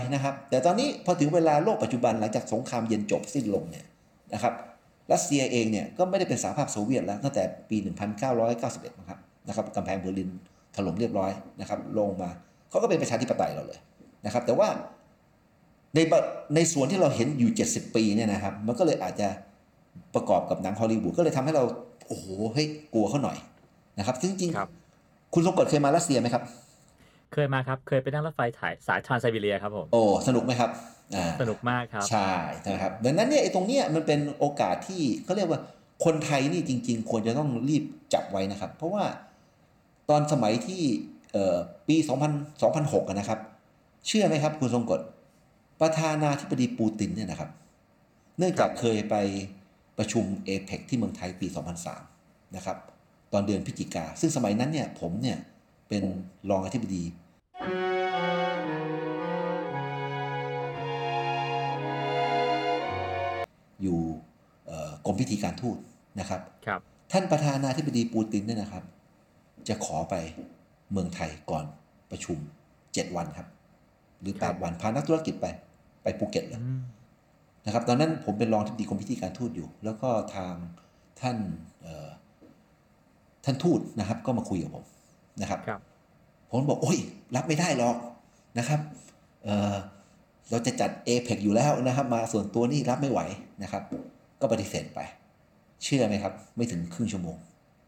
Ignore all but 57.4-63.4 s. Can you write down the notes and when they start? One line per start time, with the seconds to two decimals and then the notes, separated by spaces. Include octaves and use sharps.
57.61 F#3 F#4 C#5 F#5
58.13 F3
58.65 D#3 D#4 F#4 B4
59.18 F3
59.70 C#3 G#4 B4 F#5
60.75 C#3 F4 A#4 F5 G#5
61.80 B3 D#4 G#4 B4 F5
62.85 F#2 F4 A#4 C#5 F#5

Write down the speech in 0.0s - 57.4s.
นะครับ แต่ตอนนี้พอถึงเวลาโลกปัจจุบันหลังจากสงครามเย็นจบสิ้นลงเนี่ยนะครับรัสเซียเองเนี่ยก็ไม่ได้เป็นสหภาพโซเวียตแล้วตั้งแต่ปี 1991 นะครับนะครับกำแพงเบอร์ลิน ถล่มเรียบร้อยนะครับลงมาเขาก็เป็นประชาธิปไตยเราเลยนะครับ แต่ว่าในบ ในส่วนที่เราเห็นอยู่ 70 ปีเนี่ยนะครับ มันก็เลยอาจจะ ประกอบกับหนังฮอลลีวูดก็เลยทำให้เราโอ้โหเฮ้ยกลัวเขาหน่อยนะครับซึ่งจริงๆครับคุณสงกดเคยมารัสเซียไหมครับเคยมาครับ เคยไปนั่งรถไฟถ่ายสายทรานไซบีเรียครับผมโอ้สนุกไหมครับอ่าสนุกมากครับ ใช่นะครับดังนั้นเนี่ยไอ้ตรงเนี้ยมันเป็นโอกาสที่เขาเรียกว่าคนไทยนี่จริง ๆ ควรจะต้องรีบจับไว้นะครับ เพราะว่าตอนสมัยที่เอ่อปี 2000 2006อะนะครับ เชื่อไหมครับ คุณทรงกฎประธานาธิบดีปูตินเนี่ยนะครับเนื่องจากเคยไปประชุมเอเปกที่เมืองไทยปี 2003 นะครับ ตอนเดือนพฤศจิกา ซึ่งสมัยนั้นเนี่ยผมเนี่ยเป็นรองอธิบดี